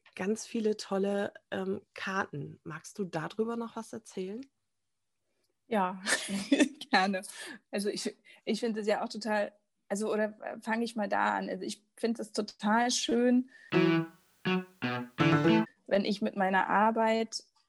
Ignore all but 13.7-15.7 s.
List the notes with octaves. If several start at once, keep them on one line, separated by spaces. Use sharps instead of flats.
E3 F#3
F#3
B2
D3 E3
D3
E3
A3